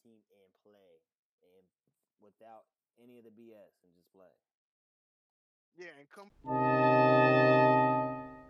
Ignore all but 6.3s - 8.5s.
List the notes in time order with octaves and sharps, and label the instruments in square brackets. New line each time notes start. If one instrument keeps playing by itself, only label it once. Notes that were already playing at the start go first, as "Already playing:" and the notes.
[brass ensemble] C3 D#3 C#4 D#5 A5